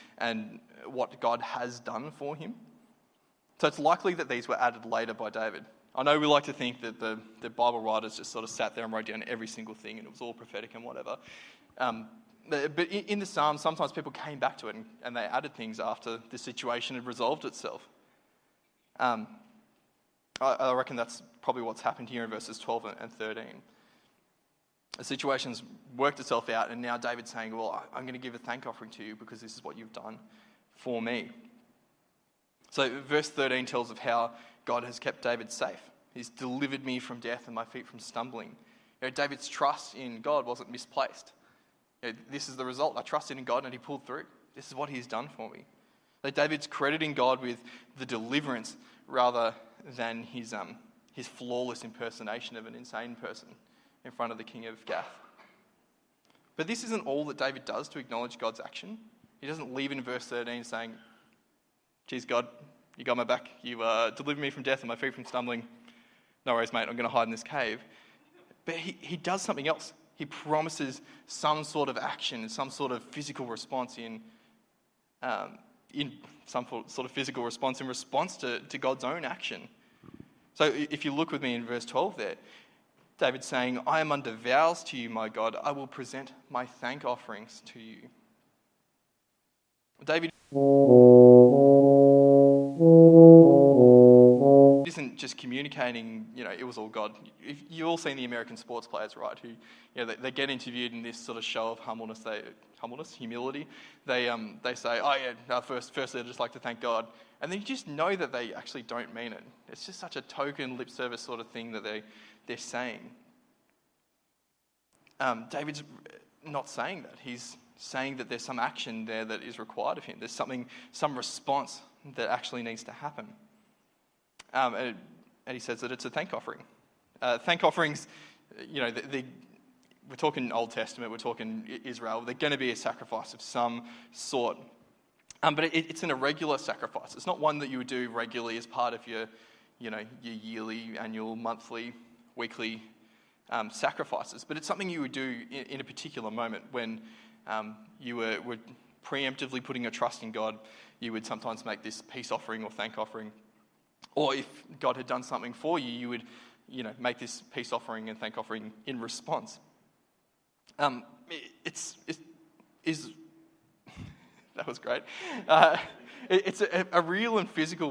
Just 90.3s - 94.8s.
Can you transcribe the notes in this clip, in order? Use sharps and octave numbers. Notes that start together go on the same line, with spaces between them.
C#3
B2
C#3
C#3
E3
E3
C#3
B2
C#3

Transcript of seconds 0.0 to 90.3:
and what God has done for him. So it's likely that these were added later by David. I know we like to think that the, the Bible writers just sort of sat there and wrote down every single thing and it was all prophetic and whatever. Um, but in the Psalms, sometimes people came back to it and, they added things after the situation had resolved itself. Um, I, I, reckon that's probably what's happened here in verses 12 and 13. the situation's worked itself out, and now David's saying, Well, I'm going to give a thank offering to you because this is what you've done for me. So, verse 13 tells of how God has kept David safe. He's delivered me from death and my feet from stumbling. You know, David's trust in God wasn't misplaced. You know, this is the result. I trusted in God and he pulled through. This is what he's done for me. Like David's crediting God with the deliverance rather than his, um, his flawless impersonation of an insane person in front of the king of Gath. But this isn't all that David does to acknowledge God's action. He doesn't leave in verse 13 saying, Geez, God, you got my back. You uh, delivered me from death and my feet from stumbling. No worries, mate, I'm going to hide in this cave. But he, he does something else. He promises some sort of action, some sort of physical response in, um, in some sort of physical response in response to, to God's own action. So if you look with me in verse 12 there, David's saying, I am under vows to you, my God. I will present my thank offerings to you. David